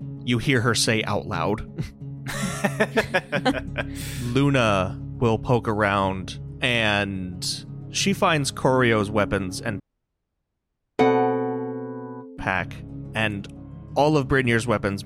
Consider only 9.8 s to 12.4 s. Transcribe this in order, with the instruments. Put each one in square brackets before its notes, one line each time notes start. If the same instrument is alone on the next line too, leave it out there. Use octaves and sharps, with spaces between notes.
[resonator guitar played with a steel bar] B2 F#5 [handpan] C4 A4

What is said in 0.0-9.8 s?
You hear her say out loud. Luna will poke around and she finds Corio's weapons and